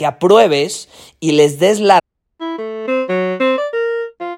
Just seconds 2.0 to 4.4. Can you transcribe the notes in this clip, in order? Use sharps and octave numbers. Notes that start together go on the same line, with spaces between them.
E4
A3
C4
F#3
C4
D5
A#4
F4